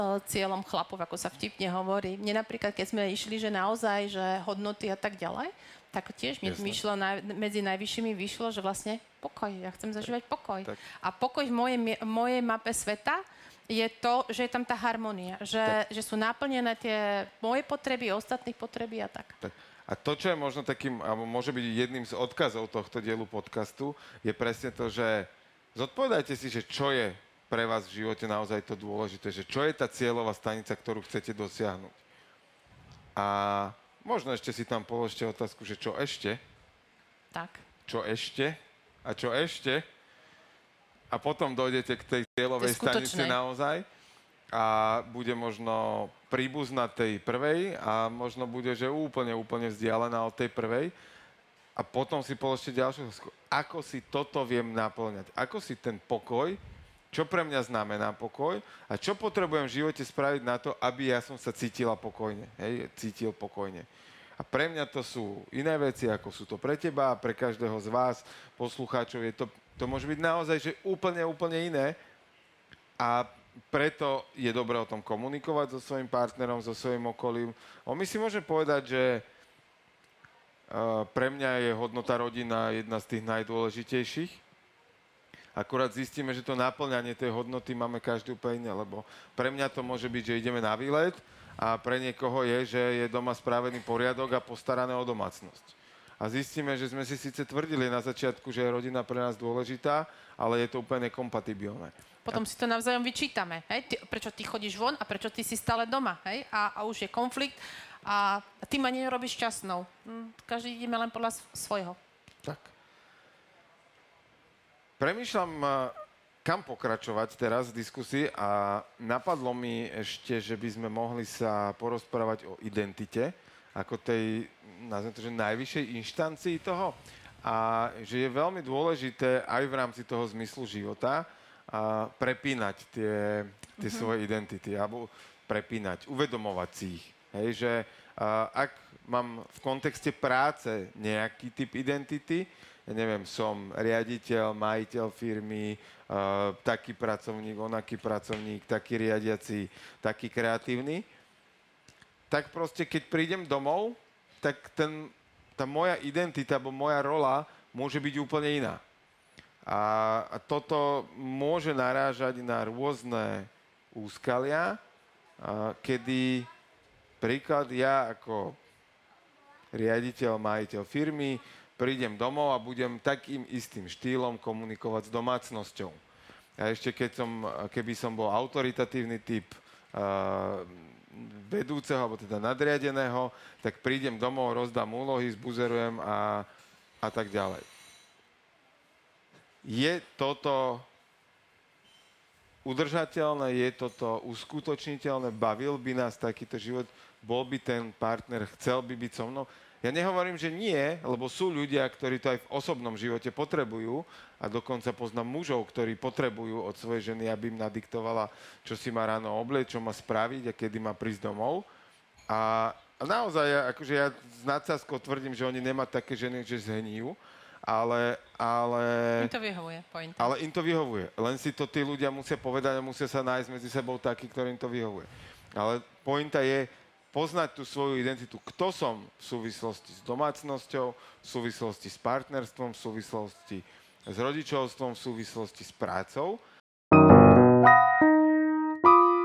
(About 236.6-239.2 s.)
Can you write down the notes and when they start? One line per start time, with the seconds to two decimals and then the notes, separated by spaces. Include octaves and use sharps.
236.91 F#2 D#3 D#6 D#7
237.09 G1 B2 A#4
237.36 B2
237.63 F5 F#5 B5 D#6 A#6
238.01 D#4
238.84 F4 B5 D6 D#6